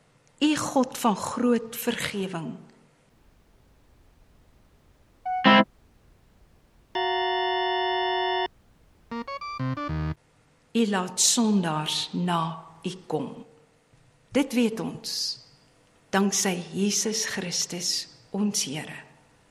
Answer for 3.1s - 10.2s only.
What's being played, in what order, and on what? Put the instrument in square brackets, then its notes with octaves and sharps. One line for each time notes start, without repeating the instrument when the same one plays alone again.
[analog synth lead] F#5
[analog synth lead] G#3 [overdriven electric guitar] C4 E4
[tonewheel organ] F#4 F5 A#5 F#6 A6
[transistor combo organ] A#3
C#5
D6
C3
D4
D#2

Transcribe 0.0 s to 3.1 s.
U God van groot vergewing.